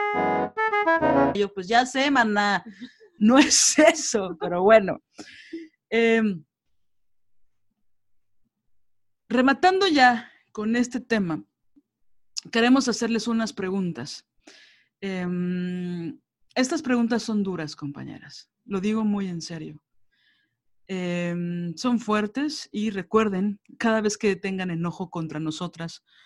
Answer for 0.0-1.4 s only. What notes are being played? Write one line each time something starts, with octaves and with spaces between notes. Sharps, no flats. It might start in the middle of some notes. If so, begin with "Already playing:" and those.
Already playing: G#4
F#2 E3 G#3 B3
A4
G#4
E4
E2 C#3 E3 D#4
C#4